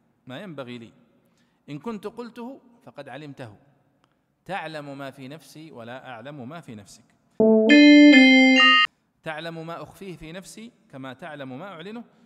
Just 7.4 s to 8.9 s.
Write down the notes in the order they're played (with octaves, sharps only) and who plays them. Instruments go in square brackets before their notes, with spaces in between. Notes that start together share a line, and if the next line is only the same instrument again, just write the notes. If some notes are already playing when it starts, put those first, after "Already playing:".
Already playing: [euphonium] A3
[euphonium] D4 [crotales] A6 C7 D#7 G7
[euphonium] C4 [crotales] A6 C7 D#7 G7
[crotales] D#6 A#6 F7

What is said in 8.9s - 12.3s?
تعلم ما أخفيه في نفسي كما تعلم ما أعلنه